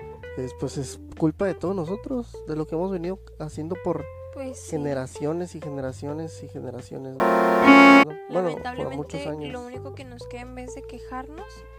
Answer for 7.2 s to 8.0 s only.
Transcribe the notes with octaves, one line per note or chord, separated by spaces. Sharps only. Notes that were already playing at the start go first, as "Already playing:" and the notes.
Already playing: F#3 A3 C4 F4 A#4
C#4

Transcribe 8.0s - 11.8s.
Bueno, por muchos Lamentablemente, años. lo único que nos queda en vez de quejarnos